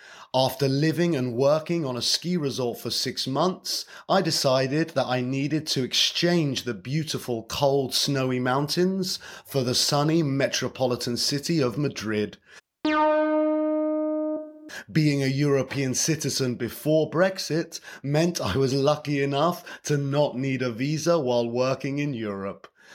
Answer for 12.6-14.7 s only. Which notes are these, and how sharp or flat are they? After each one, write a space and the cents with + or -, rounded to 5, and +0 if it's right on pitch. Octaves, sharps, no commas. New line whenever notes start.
D#4 -20